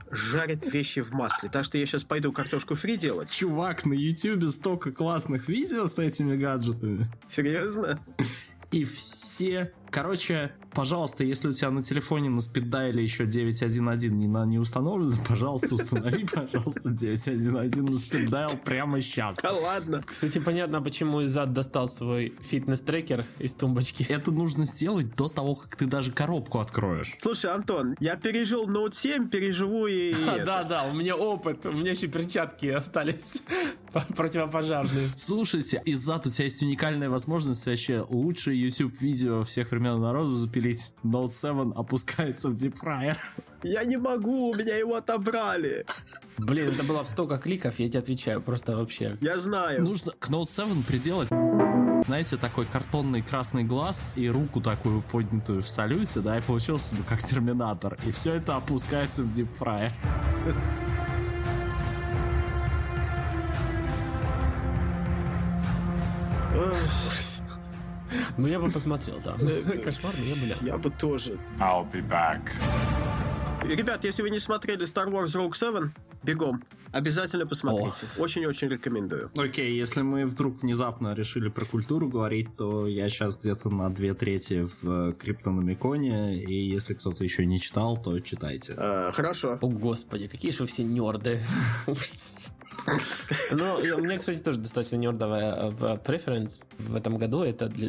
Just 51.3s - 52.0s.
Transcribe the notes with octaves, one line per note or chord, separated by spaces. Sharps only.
B2 E4
G#3
D#4 G4
B3
E4